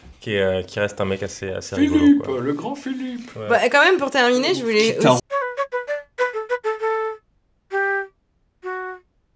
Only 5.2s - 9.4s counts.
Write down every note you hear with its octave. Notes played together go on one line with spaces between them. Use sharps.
C#5
B4
C#5
B4
D5
B4
A4
B4
A4
A4
G4
F#4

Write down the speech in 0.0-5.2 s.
Qui, est, euh, qui reste un mec assez, assez rigolo. Philippe, Quoi. le grand Philippe. Ouais. Bah, quand même, pour terminer, je voulais aussi dire.